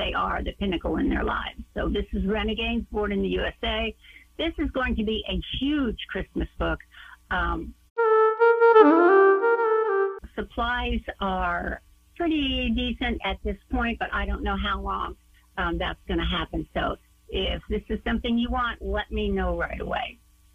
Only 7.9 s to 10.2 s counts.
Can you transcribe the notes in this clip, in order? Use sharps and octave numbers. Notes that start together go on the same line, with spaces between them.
A#4
A4
A#4
A#4
A4
D4
E4
F4
G4
A#4
A#4
A4
A4
G4